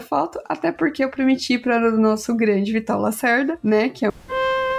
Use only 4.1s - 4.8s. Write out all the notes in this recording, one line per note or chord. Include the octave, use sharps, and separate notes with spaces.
C5